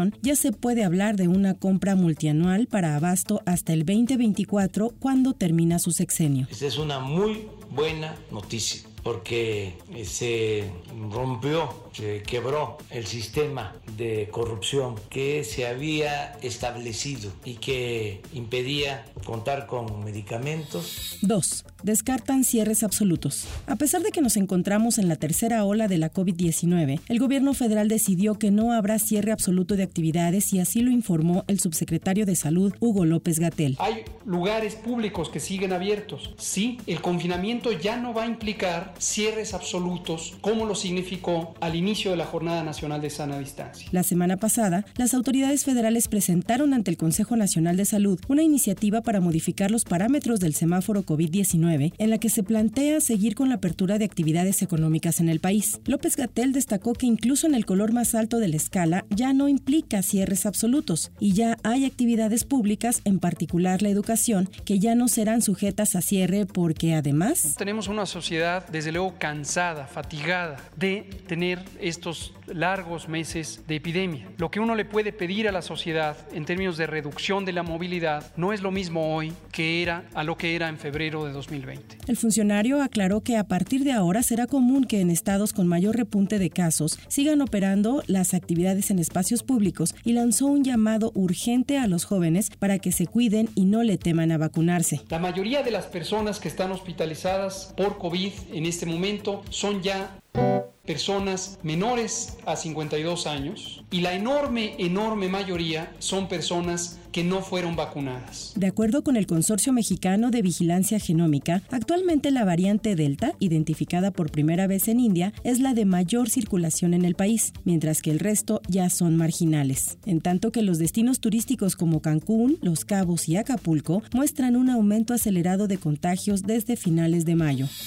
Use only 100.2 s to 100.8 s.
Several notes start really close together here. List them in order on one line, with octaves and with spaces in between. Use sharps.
C3 B3 G3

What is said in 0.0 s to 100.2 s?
ya se puede hablar de una compra multianual para abasto hasta el 2024 cuando termina su sexenio. Esta es una muy buena noticia porque eh, se rompió, se quebró el sistema de corrupción que se había establecido y que impedía contar con medicamentos. 2. Descartan cierres absolutos. A pesar de que nos encontramos en la tercera ola de la COVID-19, el gobierno federal decidió que no habrá cierre absoluto de actividades y así lo informó el subsecretario de Salud, Hugo López Gatel. Hay lugares públicos que siguen abiertos. Sí, el confinamiento ya no va a implicar cierres absolutos como lo significó al inicio de la Jornada Nacional de Sana Distancia. La semana pasada, las autoridades federales presentaron ante el Consejo Nacional de Salud una iniciativa para modificar los parámetros del semáforo COVID-19 en la que se plantea seguir con la apertura de actividades económicas en el país. López Gatel destacó que incluso en el color más alto de la escala ya no implica cierres absolutos y ya hay actividades públicas, en particular la educación, que ya no serán sujetas a cierre porque además tenemos una sociedad desde luego cansada, fatigada de tener estos largos meses de epidemia. Lo que uno le puede pedir a la sociedad en términos de reducción de la movilidad no es lo mismo hoy que era a lo que era en febrero de 2020. El funcionario aclaró que a partir de ahora será común que en estados con mayor repunte de casos sigan operando las actividades en espacios públicos y lanzó un llamado urgente a los jóvenes para que se cuiden y no le teman a vacunarse. La mayoría de las personas que están hospitalizadas por COVID en este momento son ya